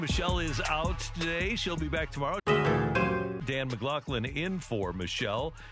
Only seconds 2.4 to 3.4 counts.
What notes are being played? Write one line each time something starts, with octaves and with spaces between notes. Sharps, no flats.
D2 G#3 D#5 E5
A#2 E3 A4
F#2 G4 C5 C#5 F5 D#7